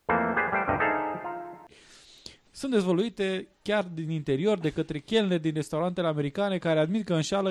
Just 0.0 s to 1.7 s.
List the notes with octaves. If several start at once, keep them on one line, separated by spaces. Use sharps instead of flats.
F2 E3 A3 A#3 C5
G4 G#4 B4 C5 D5
G3 A3 C5 G5
D2 G2 C3 D#5
D#4 G#4 A4 C5 E5 F5
F4 A#5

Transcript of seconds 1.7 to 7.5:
sunt dezvăluite chiar din interior de către chelneri din restaurantele americane care admit că înșală